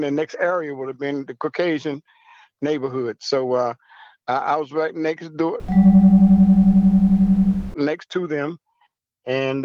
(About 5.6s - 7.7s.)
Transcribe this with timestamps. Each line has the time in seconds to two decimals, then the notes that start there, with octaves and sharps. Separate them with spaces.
5.68 F#3 G3